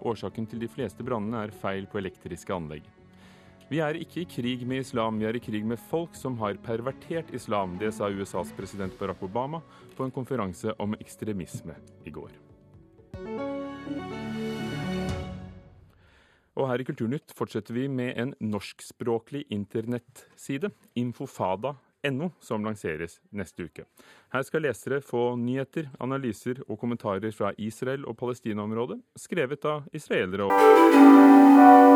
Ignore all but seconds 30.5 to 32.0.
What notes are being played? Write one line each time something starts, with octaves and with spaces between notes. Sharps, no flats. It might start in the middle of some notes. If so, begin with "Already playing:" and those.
Already playing: G3 D4 G4 B4
A4
E4
G3 B3 C#4 D4 G4
F#4 B4 D5 F#5